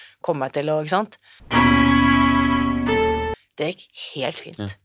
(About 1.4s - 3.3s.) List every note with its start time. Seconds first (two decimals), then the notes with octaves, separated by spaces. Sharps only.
1.51 D#2 B2 C#4 E4 D7
2.86 D#1 A4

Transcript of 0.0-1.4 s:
komme meg til å Ikke sant.